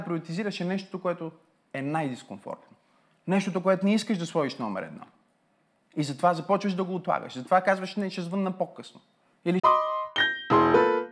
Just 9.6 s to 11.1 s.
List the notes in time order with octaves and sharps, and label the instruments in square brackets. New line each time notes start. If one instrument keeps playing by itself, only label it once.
[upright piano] D#5 B5 C6 D6 D#6
G6 A#6 G7
E1 E3 G#4 C6
A#3 F4 A4 B4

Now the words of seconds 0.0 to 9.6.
приоритизираш е нещото, което е най-дискомфортно. Нещото, което не искаш да сложиш номер едно. И затова започваш да го отлагаш. Затова казваш, не, ще звънна по-късно. Или